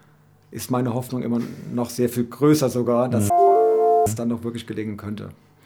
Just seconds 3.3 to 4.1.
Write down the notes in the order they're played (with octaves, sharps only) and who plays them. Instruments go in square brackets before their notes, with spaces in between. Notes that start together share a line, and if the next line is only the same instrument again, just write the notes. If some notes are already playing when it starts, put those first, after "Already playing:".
Already playing: [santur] F3 F4 C5 F5
[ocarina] G4
[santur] A3 D4
[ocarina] A4
[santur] A#3